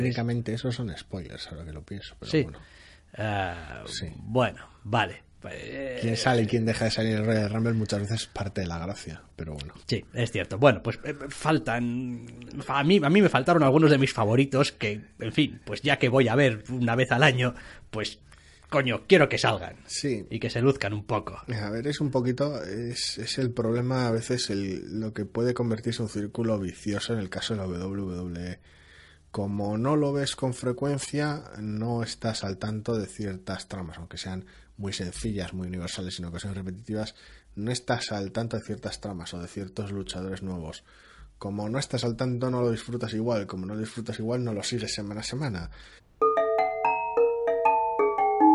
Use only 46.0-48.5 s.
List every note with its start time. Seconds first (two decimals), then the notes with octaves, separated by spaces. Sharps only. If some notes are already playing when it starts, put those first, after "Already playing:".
46.22 A4
46.37 E5
46.59 F#5
46.85 A#5
47.17 A#4
47.47 E5
47.65 A5
47.99 G#4
48.18 G5
48.40 D#4